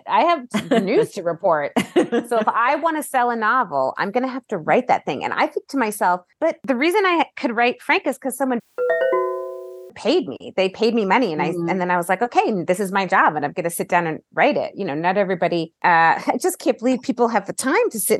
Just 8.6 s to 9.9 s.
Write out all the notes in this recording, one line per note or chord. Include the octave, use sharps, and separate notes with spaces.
B4
E5
C5
F#4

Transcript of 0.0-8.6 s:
I have news to report. so if I want to sell a novel, I'm gonna have to write that thing. And I think to myself, but the reason I could write Frank is because someone